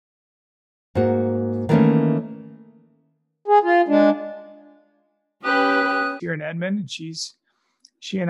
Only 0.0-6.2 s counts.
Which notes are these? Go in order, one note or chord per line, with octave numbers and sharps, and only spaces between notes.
G#2 A#3 F#4
D#3 E3 G3 A3 A#3 C#4
G#4
F4
G#3 D4
C#4 G4 B4 D#6 F#6